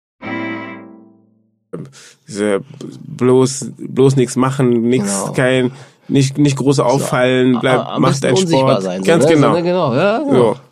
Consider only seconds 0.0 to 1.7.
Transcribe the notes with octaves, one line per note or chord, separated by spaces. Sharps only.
A2 G3 A#3 C4 E4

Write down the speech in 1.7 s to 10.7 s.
Ähm, bloß bloß nichts machen, nichts genau. kein nicht nicht groß auffallen, bleib Am mach deinen Sport. Sein, so, Ganz ne? genau. So, ne? genau. Ja, genau. So.